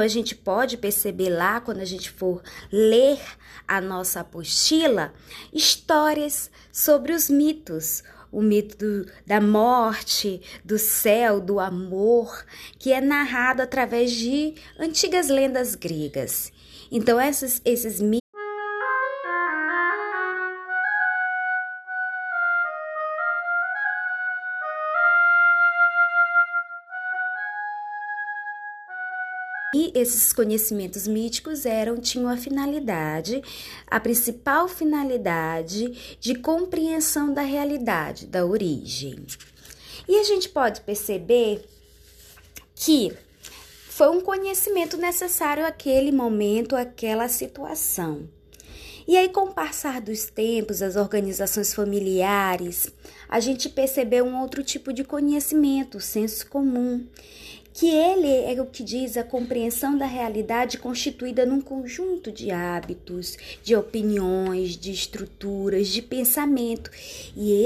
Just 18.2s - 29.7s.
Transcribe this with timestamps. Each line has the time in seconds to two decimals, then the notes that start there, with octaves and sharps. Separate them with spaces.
18.37 G#4
18.60 G#4
18.81 C5
19.02 C#5
19.25 F4
19.47 D#4
19.69 F4
19.90 G#4
20.12 F#4
20.34 F#4
20.68 F#5
20.84 G#5
20.99 F#5
21.87 F#5
22.10 F#5
22.32 F5
22.65 D#5
22.97 D#5
23.19 F5
23.41 F5
23.63 F#5
23.75 G#5
23.85 F#5
24.07 F#5
24.29 F#5
24.62 D#5
24.95 F5
26.92 F#5
27.13 F#5
27.36 G#5
28.89 F#5
29.11 F#5
29.33 F#5
29.55 G#5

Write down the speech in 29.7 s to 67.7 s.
esses conhecimentos míticos eram, tinham a finalidade, a principal finalidade de compreensão da realidade, da origem. E a gente pode perceber que foi um conhecimento necessário àquele momento, àquela situação. E aí, com o passar dos tempos, as organizações familiares, a gente percebeu um outro tipo de conhecimento, o senso comum, que ele é o que diz a compreensão da realidade constituída num conjunto de hábitos, de opiniões, de estruturas, de pensamento. E